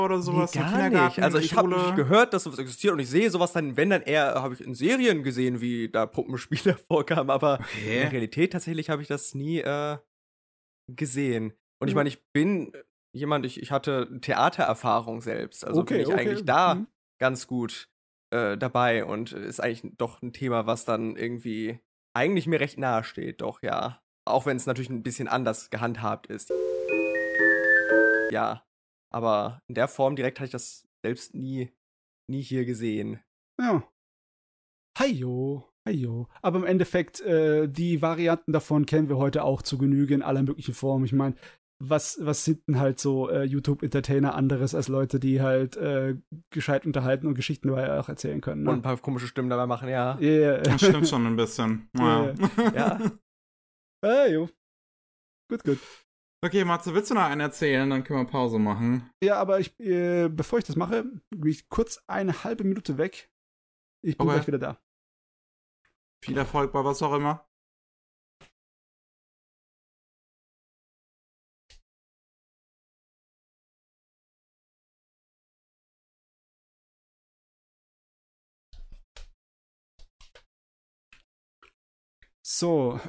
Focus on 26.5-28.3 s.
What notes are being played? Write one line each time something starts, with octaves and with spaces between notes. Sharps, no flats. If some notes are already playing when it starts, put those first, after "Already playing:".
Already playing: F#4 A4 C5
E4 G#4 C5 D#7
A#6
A#6
E4 G#4 C5 A6
G#6
A6
G6
E4 A4 C#5 G6
G#6